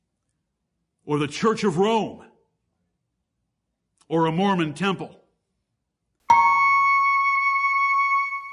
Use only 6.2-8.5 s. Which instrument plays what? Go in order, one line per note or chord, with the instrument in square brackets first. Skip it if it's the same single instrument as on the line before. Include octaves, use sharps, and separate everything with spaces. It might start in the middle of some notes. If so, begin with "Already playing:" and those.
[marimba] A#5 [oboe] C#6